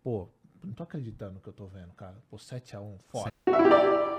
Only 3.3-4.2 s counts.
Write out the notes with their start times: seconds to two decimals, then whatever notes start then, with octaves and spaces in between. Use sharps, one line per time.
3.47 F#4
3.53 E5
3.59 E4
3.65 G4
3.71 D5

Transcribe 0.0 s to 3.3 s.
Pô, não tô acreditando no que eu tô vendo, cara. Pô, 7x1, foda.